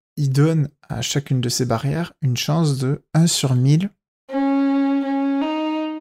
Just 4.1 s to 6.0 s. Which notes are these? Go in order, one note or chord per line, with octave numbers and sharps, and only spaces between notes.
C#4
C#4
D#4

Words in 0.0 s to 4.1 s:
il donne à chacune de ces barrières une chance de 1 sur 1000